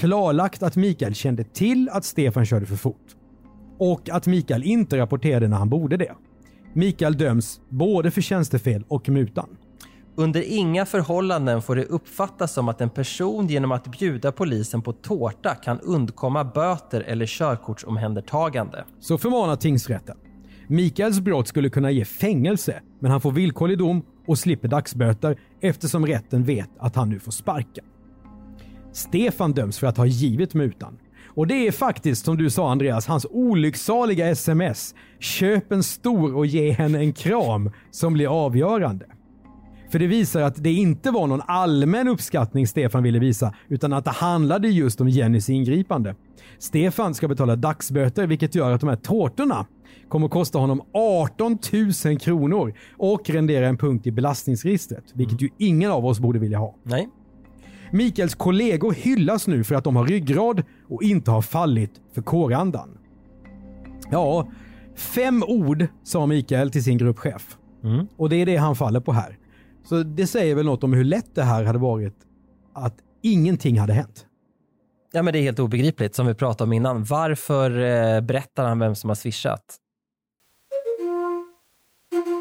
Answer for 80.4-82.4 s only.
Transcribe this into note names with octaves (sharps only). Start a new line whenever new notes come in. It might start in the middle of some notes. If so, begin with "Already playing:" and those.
C#5
A#4
F4
F4
F4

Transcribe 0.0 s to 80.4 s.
klarlagt att Mikael kände till att Stefan körde för fort. Och att Mikael inte rapporterade när han borde det. Mikael döms både för tjänstefel och mutan. Under inga förhållanden får det uppfattas som att en person genom att bjuda polisen på tårta kan undkomma böter eller körkortsomhändertagande. Så förmanar tingsrätten. Mikaels brott skulle kunna ge fängelse, men han får villkorlig dom och slipper dagsböter eftersom rätten vet att han nu får sparken. Stefan döms för att ha givit mutan. Och det är faktiskt, som du sa Andreas, hans olycksaliga sms “Köp en stor och ge henne en kram” som blir avgörande. För det visar att det inte var någon allmän uppskattning Stefan ville visa, utan att det handlade just om Jennys ingripande. Stefan ska betala dagsböter, vilket gör att de här tårtorna kommer att kosta honom 18 000 kronor och rendera en punkt i belastningsregistret, vilket ju ingen av oss borde vilja ha. Nej, Mikaels kollegor hyllas nu för att de har ryggrad och inte har fallit för kårandan. Ja, fem ord sa Mikael till sin gruppchef. Mm. Och det är det han faller på här. Så det säger väl något om hur lätt det här hade varit att ingenting hade hänt. Ja, men det är helt obegripligt som vi pratade om innan. Varför eh, berättar han vem som har swishat?